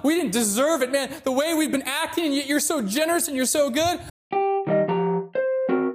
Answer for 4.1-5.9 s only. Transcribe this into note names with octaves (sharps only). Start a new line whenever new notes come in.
G4
D#3 G3 D#5
F3 G4 A#5
C5
C4 F#4 A#4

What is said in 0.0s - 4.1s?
We didn't deserve it, man. The way we've been acting, and yet you're so generous and you're so good.